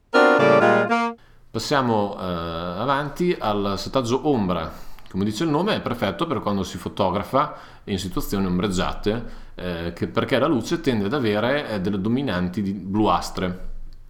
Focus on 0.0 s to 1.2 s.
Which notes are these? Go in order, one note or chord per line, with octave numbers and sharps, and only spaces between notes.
B3 C4 D4 F4 F#4 A#4
A2 C#3 G3 A#3 A4 D5
A#2 G3 G#3 F4
A#3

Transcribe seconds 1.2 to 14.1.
Passiamo eh, avanti al settaggio ombra. Come dice il nome, è perfetto per quando si fotografa in situazioni ombreggiate, eh, perché la luce tende ad avere eh, delle dominanti bluastre.